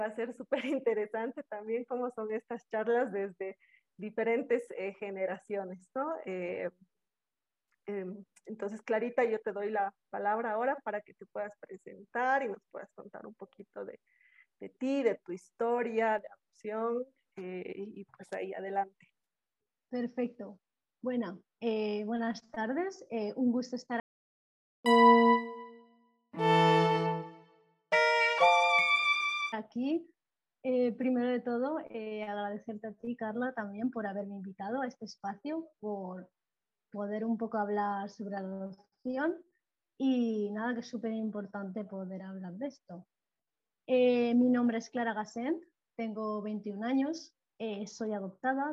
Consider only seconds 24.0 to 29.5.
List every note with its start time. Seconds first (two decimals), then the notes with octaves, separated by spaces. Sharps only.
24.86 A#3 B5
26.37 E3 A4
27.92 A#4 D#5 B6
28.40 C5 F5 A5 D6
28.78 C#7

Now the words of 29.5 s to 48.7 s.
aquí. Eh, primero de todo, agradecerte a ti, Carla, también por haberme invitado a este espacio, por poder un poco hablar sobre la adopción y nada, que es súper importante poder hablar de esto. mi nombre es Clara Gassent, tengo 21 años, soy adoptada